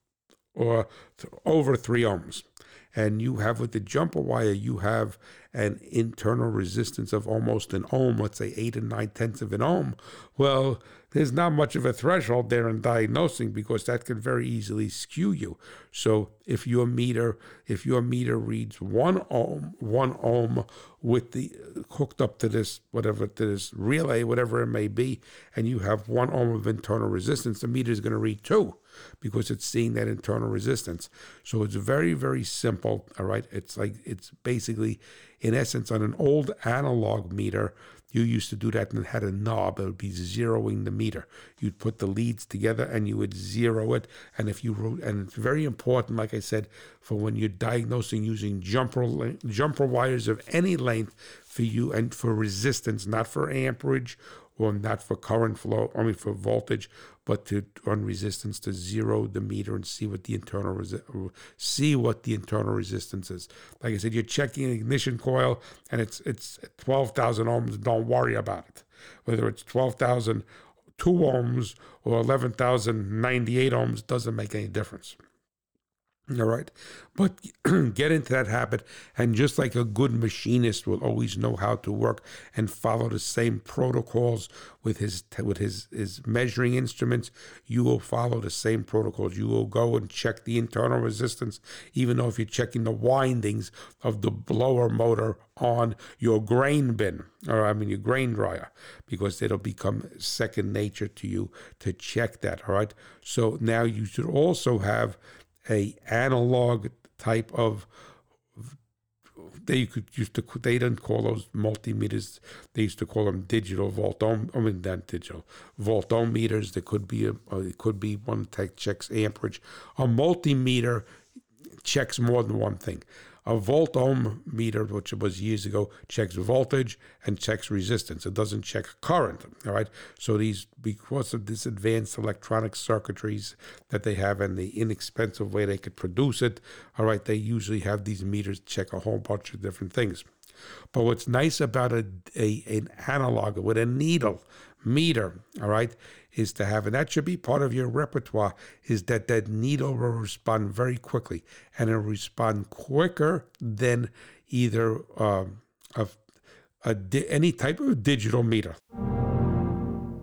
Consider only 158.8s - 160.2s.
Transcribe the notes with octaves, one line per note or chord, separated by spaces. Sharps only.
F1 A#1 F2 B2 G3 A#3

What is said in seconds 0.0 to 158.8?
or th- over three ohms. And you have with the jumper wire, you have an internal resistance of almost an ohm, let's say eight and nine tenths of an ohm. Well, there's not much of a threshold there in diagnosing because that can very easily skew you. So if your meter, if your meter reads one ohm, one ohm with the hooked up to this whatever to this relay, whatever it may be, and you have one ohm of internal resistance, the meter is going to read two because it's seeing that internal resistance. So it's very, very simple. All right. It's like, it's basically, in essence, on an old analog meter, you used to do that and it had a knob. It would be zeroing the meter. You'd put the leads together and you would zero it. And if you wrote, and it's very important, like I said, for when you're diagnosing using jumper jumper wires of any length for you and for resistance, not for amperage or not for current flow, mean for voltage, but to run resistance to zero the meter and see what the internal resi- see what the internal resistance is. Like I said, you're checking an ignition coil and it's it's twelve thousand ohms. Don't worry about it. Whether it's twelve thousand two ohms or eleven thousand ninety eight ohms doesn't make any difference. All right. But get into that habit. And just like a good machinist will always know how to work and follow the same protocols with his with his, his measuring instruments, you will follow the same protocols. You will go and check the internal resistance, even though if you're checking the windings of the blower motor on your grain bin, or I mean your grain dryer, because it'll become second nature to you to check that. All right. So now you should also have a analog type of they could used to they didn't call those multimeters they used to call them digital volt-ohm um, I mean not digital volt-ohm-meters there could be a uh, it could be one that checks amperage. A multimeter checks more than one thing a volt ohm meter, which was years ago, checks voltage and checks resistance. It doesn't check current. All right. So these, because of this advanced electronic circuitries that they have and the inexpensive way they could produce it, all right, they usually have these meters check a whole bunch of different things. But what's nice about a, a an analog with a needle meter, all right, is to have, and that should be part of your repertoire, is that that needle will respond very quickly, and it'll respond quicker than either um, a, di- any type of digital meter.